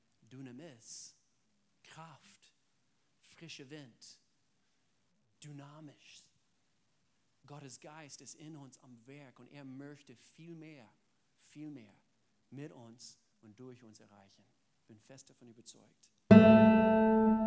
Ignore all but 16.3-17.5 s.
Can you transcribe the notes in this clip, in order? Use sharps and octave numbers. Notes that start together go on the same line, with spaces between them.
A3